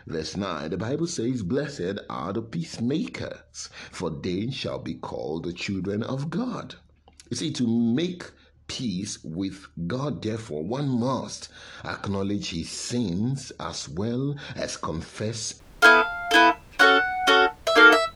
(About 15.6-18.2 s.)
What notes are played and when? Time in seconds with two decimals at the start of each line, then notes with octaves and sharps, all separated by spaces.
15.82 B3 E4 A4 F5
16.31 B3 E4 A4
16.79 C#4 F#4 A4 F#5
17.27 C#4 F#4 A4
17.67 E5
17.76 A#3 D#4 F#4 A4 F5
17.92 E5